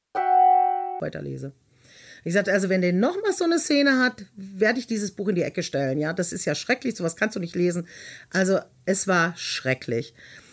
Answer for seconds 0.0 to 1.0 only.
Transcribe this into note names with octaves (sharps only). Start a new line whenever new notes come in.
F#4 E5 F#5 G5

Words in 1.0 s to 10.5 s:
weiterlese. Ich sagte, also wenn der noch mal so eine Szene hat, werde ich dieses Buch in die Ecke stellen. Ja, das ist ja schrecklich, sowas kannst du nicht lesen. Also es war schrecklich.